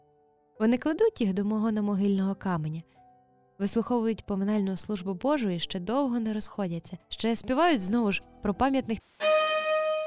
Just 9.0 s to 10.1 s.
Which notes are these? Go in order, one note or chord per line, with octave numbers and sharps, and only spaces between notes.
D#5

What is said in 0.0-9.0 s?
Вони кладуть їх до мого намогильного каменя, вислуховують поминальну службу Божу і ще довго не розходяться, ще співають знову ж про пам'ятних